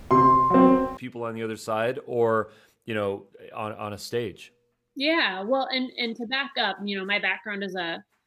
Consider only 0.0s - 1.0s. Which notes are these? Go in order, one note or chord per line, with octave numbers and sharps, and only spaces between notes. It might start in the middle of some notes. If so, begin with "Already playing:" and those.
C3 C6
F#3 C4